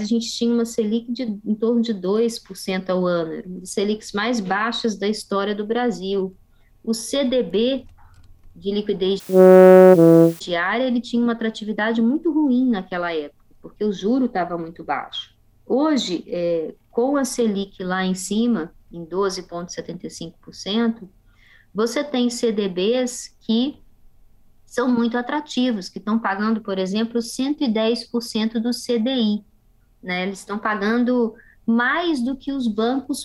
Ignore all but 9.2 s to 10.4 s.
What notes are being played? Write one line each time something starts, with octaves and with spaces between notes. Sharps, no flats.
F#3
E3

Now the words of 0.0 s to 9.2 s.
gente tinha uma Selic de em torno de 2% ao ano, uma das Selics mais baixas da história do Brasil. O CDB de liquidez